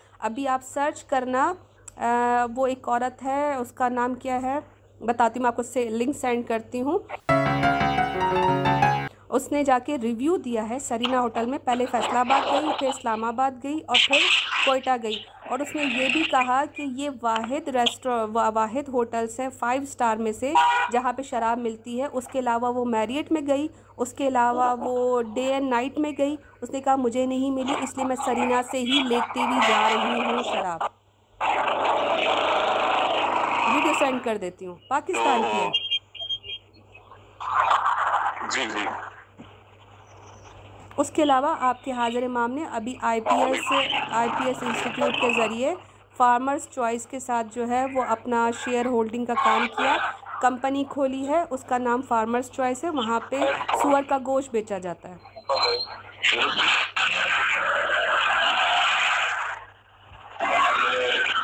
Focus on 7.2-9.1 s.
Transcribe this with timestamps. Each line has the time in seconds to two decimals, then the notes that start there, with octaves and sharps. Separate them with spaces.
7.29 C#3 E5
7.46 C#2
7.63 C#2 F5
7.80 C#2
7.97 C#2 F#5
8.14 F#3
8.21 A#5
8.31 F#3 A5
8.43 A#5
8.48 C#3
8.65 C#2 A5
8.82 C#2 G#5